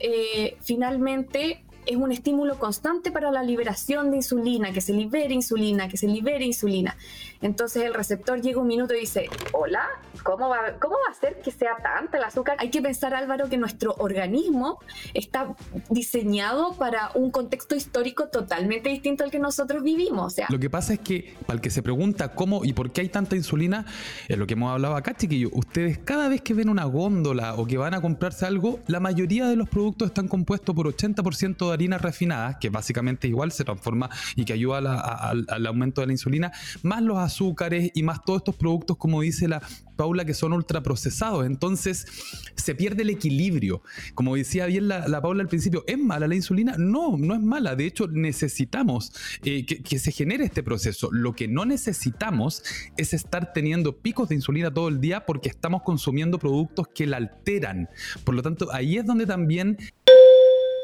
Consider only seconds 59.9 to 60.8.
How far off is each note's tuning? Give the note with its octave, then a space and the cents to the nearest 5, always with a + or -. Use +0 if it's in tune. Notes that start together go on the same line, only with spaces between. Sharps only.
C5 -25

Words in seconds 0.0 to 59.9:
eh, finalmente es un estímulo constante para la liberación de insulina, que se libere insulina, que se libere insulina. Entonces el receptor llega un minuto y dice, hola, ¿cómo va, cómo va a ser que sea tanta el azúcar? Hay que pensar, Álvaro, que nuestro organismo está diseñado para un contexto histórico totalmente distinto al que nosotros vivimos. sea, lo que pasa es que para el que se pregunta cómo y por qué hay tanta insulina, es lo que hemos hablado acá, chiquillos. Ustedes cada vez que ven una góndola o que van a comprarse algo, la mayoría de los productos están compuestos por 80% de harinas refinadas, que básicamente igual se transforma y que ayuda al aumento de la insulina, más los azúcares y más todos estos productos, como dice la Paula, que son ultraprocesados. Entonces se pierde el equilibrio. Como decía bien la, Paula al principio, ¿es mala la insulina? No, no es mala. De hecho, necesitamos eh, que, se genere este proceso. Lo que no necesitamos es estar teniendo picos de insulina todo el día porque estamos consumiendo productos que la alteran. Por lo tanto, ahí es donde también,